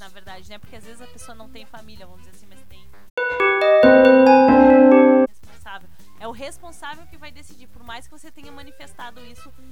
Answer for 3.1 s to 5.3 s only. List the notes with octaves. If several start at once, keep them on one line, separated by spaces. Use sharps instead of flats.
B4
G4
D#5
C4 B4
B4
G#5
C4 D4
D4
G4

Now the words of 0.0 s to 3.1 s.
na verdade, né? Porque às vezes a pessoa não tem família, vamos dizer assim, mas tem